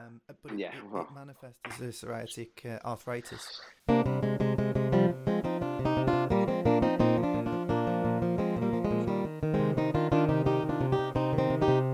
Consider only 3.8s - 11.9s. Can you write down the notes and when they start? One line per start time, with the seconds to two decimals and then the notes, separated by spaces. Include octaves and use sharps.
3.89 C3 A#3 D4
4.06 C3 G3
4.23 C3 G#3
4.40 C3 G#3
4.58 C3 G#3
4.75 C3 G#3
4.92 F3 G3
5.10 C3
5.27 F3 G#3 C4
5.44 F3 C4 D#4
5.61 C3 D4 F4
5.79 C3
5.85 D#4 G4
5.97 C3
6.07 D4 F4
6.13 C3
6.30 A#2 G3 A#3
6.48 F3 G#3 C4
6.65 A#2 A#3 D4
6.82 F3 C4 D#4
6.99 A#2 C4 D#4
7.17 F3
7.23 D4 F4
7.34 A#2
7.46 D4 F4
7.52 F3
7.69 A#2 A#3 D4
7.87 F3
8.05 A#2
8.22 F3
8.38 F3 G#3 C4
8.56 A#2
8.62 G3 A#3
8.73 F3
8.85 G#3
8.91 A#2
9.07 D#3 G3
9.25 D#3
9.43 D#3
9.54 G#3 C4
9.59 C3
9.77 D#3 C4 D#4
9.94 D#3 D4 F4
10.12 D#3 D4 F4
10.29 C3 D#4 G4
10.46 D#3 D#4 G4
10.63 C3
10.69 D4 F4
10.81 C3
10.92 D#4 G4
10.99 C3
11.15 C3 C4 D#4
11.33 D#3
11.38 C4 D#4
11.50 C3
11.61 D#4 G4
11.68 C3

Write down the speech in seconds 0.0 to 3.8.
Um, but yeah, it, it, manifests as a psoriatic uh, arthritis